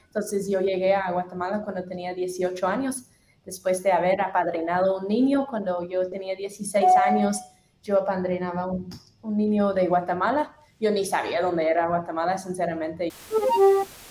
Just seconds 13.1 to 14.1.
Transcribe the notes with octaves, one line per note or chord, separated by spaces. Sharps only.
A4
G#4
C5
A#5
G4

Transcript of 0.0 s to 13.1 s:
Entonces yo llegué a Guatemala cuando tenía 18 años, después de haber apadrinado un niño cuando yo tenía 16 años yo apadrinaba un, un niño de Guatemala. Yo ni sabía dónde era Guatemala, sinceramente.